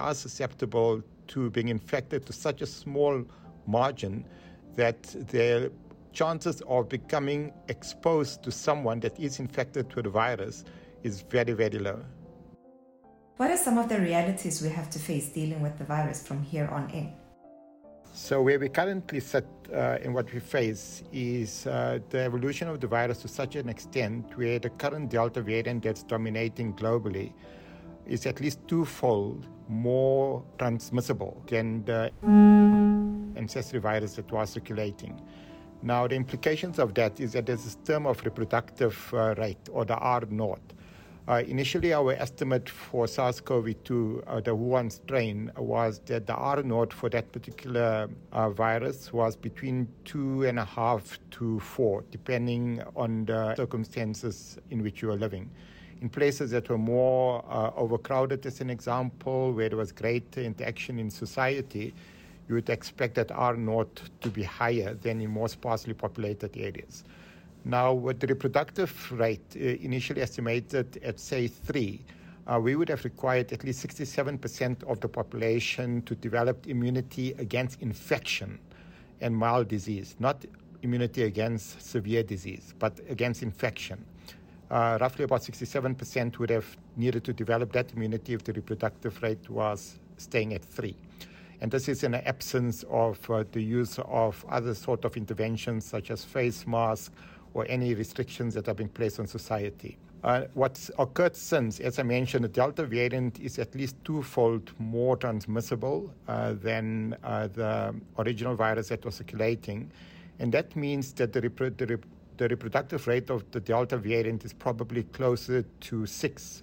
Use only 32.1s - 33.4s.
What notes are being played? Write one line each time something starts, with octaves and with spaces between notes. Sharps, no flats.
G#3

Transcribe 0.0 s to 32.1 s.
are susceptible to being infected to such a small margin that their chances of becoming exposed to someone that is infected with the virus is very, very low. What are some of the realities we have to face dealing with the virus from here on in? So, where we currently sit uh, in what we face is uh, the evolution of the virus to such an extent where the current Delta variant that's dominating globally is at least twofold more transmissible than the